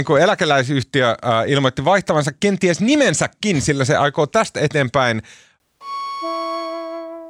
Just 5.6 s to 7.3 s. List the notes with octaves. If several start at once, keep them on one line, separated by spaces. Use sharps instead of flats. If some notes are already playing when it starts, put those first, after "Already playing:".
C#6
E4